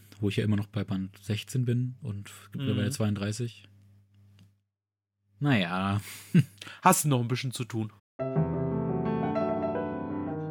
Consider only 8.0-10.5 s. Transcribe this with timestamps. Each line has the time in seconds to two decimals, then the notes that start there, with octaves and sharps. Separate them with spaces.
8.19 C3 E5
8.36 E2
8.54 C3
8.71 A3
8.89 F#3
9.05 A3
9.23 G2 F#5
9.35 E5
9.41 F#3
9.49 E5
9.57 G2
9.62 E5
9.75 G2 B4
9.93 C4
10.10 G2
10.27 D#3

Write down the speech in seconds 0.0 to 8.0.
Wo ich ja immer noch bei Band 16 bin und mhm. bei 32. Naja. Hast du noch ein bisschen zu tun.